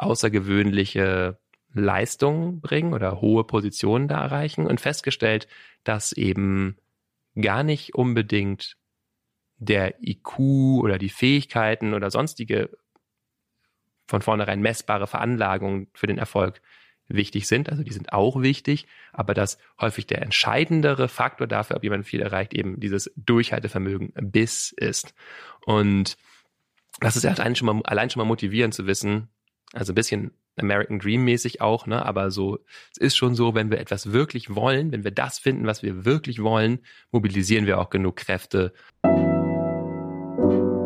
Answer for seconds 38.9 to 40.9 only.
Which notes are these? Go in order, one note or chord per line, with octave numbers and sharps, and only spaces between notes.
F#2 E3 B3 E5
G2 F#3 B3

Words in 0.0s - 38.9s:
außergewöhnliche Leistungen bringen oder hohe Positionen da erreichen und festgestellt, dass eben gar nicht unbedingt der IQ oder die Fähigkeiten oder sonstige von vornherein messbare Veranlagung für den Erfolg wichtig sind, also die sind auch wichtig, aber dass häufig der entscheidendere Faktor dafür, ob jemand viel erreicht, eben dieses Durchhaltevermögen bis ist. Und das ist ja allein schon mal, allein schon mal motivierend zu wissen, also ein bisschen American Dream mäßig auch, ne, aber so, es ist schon so, wenn wir etwas wirklich wollen, wenn wir das finden, was wir wirklich wollen, mobilisieren wir auch genug Kräfte,